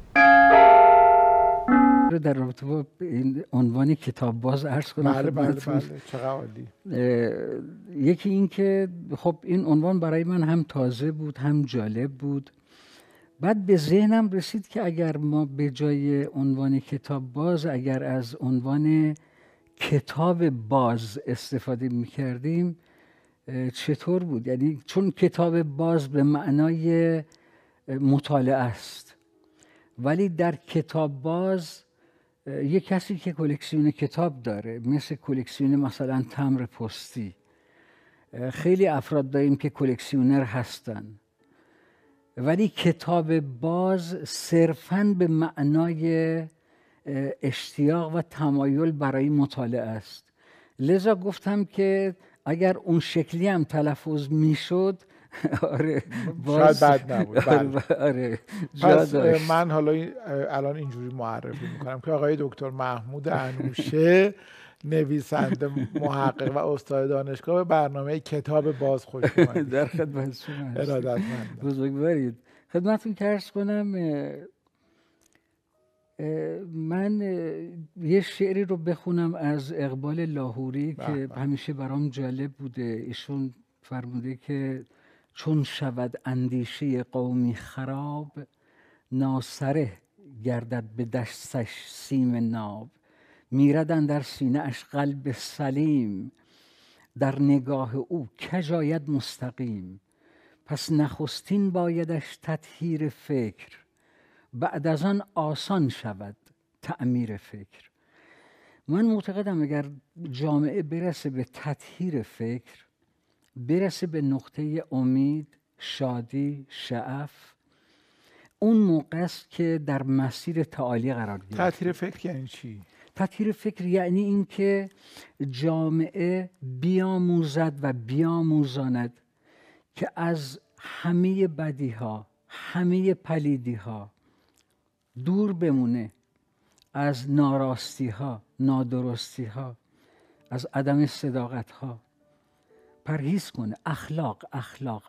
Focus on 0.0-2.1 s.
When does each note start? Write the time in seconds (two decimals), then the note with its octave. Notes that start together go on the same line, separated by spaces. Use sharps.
0.16 C#4 F5 G#6 D7
0.50 G4 G#4 A#4 E5 F5 A5
1.68 B3 C#4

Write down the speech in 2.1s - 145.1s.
رو در رابطه با این عنوان کتاب باز عرض کنم بله بله بله چقدر یکی این که خب این عنوان برای من هم تازه بود هم جالب بود. بعد به ذهنم رسید که اگر ما به جای عنوان کتاب باز اگر از عنوان کتاب باز استفاده می کردیم چطور بود؟ یعنی چون کتاب باز به معنای مطالعه است. ولی در کتاب باز یه کسی که کلکسیون کتاب داره مثل کلکسیون مثلا تمر پستی خیلی افراد داریم که کلکسیونر هستن. ولی کتاب باز صرفا به معنای اشتیاق و تمایل برای مطالعه است. لذا گفتم که اگر اون شکلی هم تلفظ می‌شد آره باز شاید بد نبود بله. آره پس من حالا الان اینجوری معرفی می‌کنم که آقای دکتر محمود انوشه نویسنده محقق و استاد دانشگاه به برنامه کتاب باز خوش در خدمت شما ارادتمند بزرگوارید. خدمتتون کرس کنم من یه شعری رو بخونم از اقبال لاهوری که همیشه برام جالب بوده. ایشون فرموده که چون شود اندیشه قومی خراب ناسره گردد به دستش سیم ناب. میردن در سینه اش قلب سلیم در نگاه او کجاید مستقیم. پس نخستین بایدش تطهیر فکر بعد از آن آسان شود تعمیر فکر. من معتقدم اگر جامعه برسه به تطهیر فکر برسه به نقطه امید شادی شعف اون موقع است که در مسیر تعالی قرار گیرد تطهیر فکر یعنی چی؟ تطهیر فکر یعنی اینکه جامعه بیاموزد و بیاموزاند که از همه بدی ها همه پلیدی ها دور بمونه از ناراستی ها نادرستی ها از عدم صداقت ها. پرهیز کنه. اخلاق اخلاق.